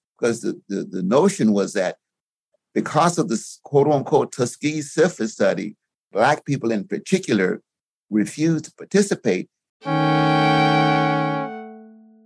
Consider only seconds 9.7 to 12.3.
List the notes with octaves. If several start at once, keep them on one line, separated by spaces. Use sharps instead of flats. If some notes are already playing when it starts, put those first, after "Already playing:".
D#3 A3 C#4 F#5 G5